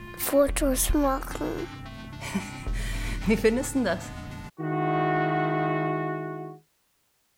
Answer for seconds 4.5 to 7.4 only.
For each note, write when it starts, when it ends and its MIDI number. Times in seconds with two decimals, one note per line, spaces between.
4.60 6.55 51
4.60 6.55 56
4.60 6.55 64
4.60 6.55 66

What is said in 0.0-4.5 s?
Fotos machen. Wie findest du denn das?